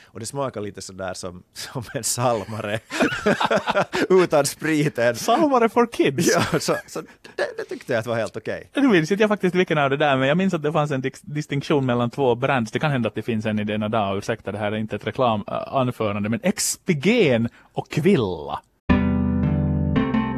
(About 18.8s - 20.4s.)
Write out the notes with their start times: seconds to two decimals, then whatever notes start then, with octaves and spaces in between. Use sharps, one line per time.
18.89 E2 C3 G3 B3
19.43 E2 D3
19.96 C2 C3 A3 C4
20.14 A3 C4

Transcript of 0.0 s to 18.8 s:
Och det smakar lite sådär som, som en salmare. Utan spriten. Salmare for kids? Ja, så, så det, det, tyckte jag var helt okej. Okay. Nu minns inte jag faktiskt vilken av det där, men jag minns att det fanns en distinktion mellan två brands. Det kan hända att det finns en i denna dag, ursäkta det här är inte ett reklamanförande, men Expigen och Kvilla